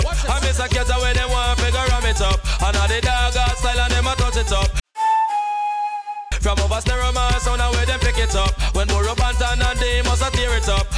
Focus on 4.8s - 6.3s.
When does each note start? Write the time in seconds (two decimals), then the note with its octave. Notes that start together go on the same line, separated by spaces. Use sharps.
4.97 A5
5.28 G#5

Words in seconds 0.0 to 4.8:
I miss a cat away, them want to ram it up. And all the got style and them a touch it up.